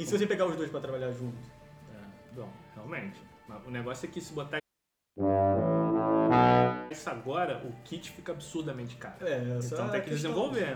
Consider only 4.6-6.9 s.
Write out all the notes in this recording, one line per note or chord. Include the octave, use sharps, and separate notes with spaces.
G2
A1 A2
A1 A2
B1 B2